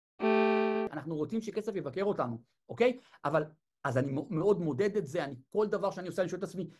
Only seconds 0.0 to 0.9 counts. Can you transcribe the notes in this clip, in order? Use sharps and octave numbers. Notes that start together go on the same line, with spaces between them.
A3 G4